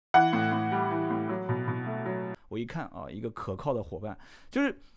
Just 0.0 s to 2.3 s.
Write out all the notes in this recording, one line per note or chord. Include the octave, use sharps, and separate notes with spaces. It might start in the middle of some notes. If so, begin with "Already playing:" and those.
E3 F#5
A2
A2
G3
E3
A2
F#3
B2
B2
A3
F#3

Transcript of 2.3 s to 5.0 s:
我一看啊，一个可靠的伙伴，就是。